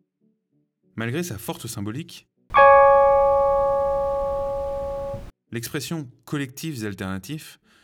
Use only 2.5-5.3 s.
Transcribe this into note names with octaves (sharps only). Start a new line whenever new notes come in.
C#5 G#5 C#6 D6